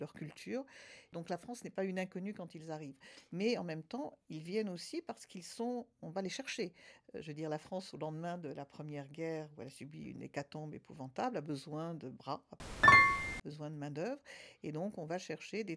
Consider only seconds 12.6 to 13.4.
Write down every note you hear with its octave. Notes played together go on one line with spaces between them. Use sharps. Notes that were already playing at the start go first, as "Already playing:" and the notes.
C#6 A6 C7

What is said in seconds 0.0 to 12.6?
leur culture. Donc la France n'est pas une inconnue quand ils arrivent. Mais en même temps, ils viennent aussi parce qu'ils sont, on va les chercher. Euh, je veux dire, la France, au lendemain de la Première Guerre, où elle a subi une hécatombe épouvantable, a besoin de bras, a